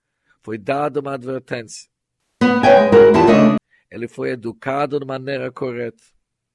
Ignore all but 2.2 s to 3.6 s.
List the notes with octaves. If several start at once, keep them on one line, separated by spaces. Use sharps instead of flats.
B3
B4 C#5 E5 G5 G#5
G#3
G#3 E4 F#4 A#4
E2 E4 F4 G4 A5
D2 C#3 A3 D4 D#5 E5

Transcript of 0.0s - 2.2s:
Foi dada uma advertência.